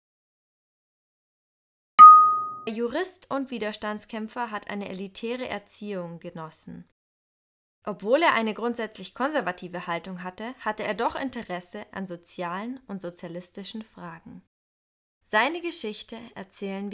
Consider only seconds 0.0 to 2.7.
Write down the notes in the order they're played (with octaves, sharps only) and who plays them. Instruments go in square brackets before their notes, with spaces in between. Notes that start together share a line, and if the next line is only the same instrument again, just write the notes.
[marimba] D#6